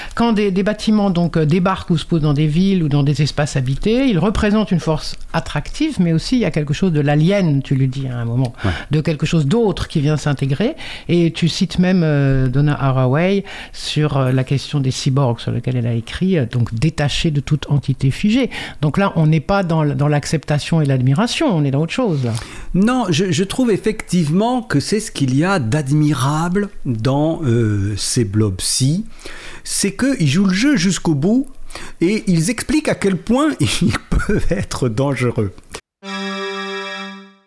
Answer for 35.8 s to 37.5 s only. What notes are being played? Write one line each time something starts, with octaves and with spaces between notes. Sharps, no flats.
G3 D6 E6 G#6 A#6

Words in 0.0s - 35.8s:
Quand des, bâtiments donc euh, débarquent ou se posent dans des villes ou dans des espaces habités, ils représentent une force attractive, mais aussi il y a quelque chose de l'alien, tu le dis à un moment, de quelque chose d'autre qui vient s'intégrer. Et tu cites même euh, Donna Haraway sur euh, la question des cyborgs, sur lequel elle a écrit, euh, donc détaché de toute entité figée. Donc là, on n'est pas dans, l'acceptation et l'admiration, on est dans autre chose. Non, je, trouve effectivement que c'est ce qu'il y a d'admirable dans ces blobs-ci, c'est qu'ils jouent le jeu jusqu'au bout et ils expliquent à quel point ils peuvent être dangereux.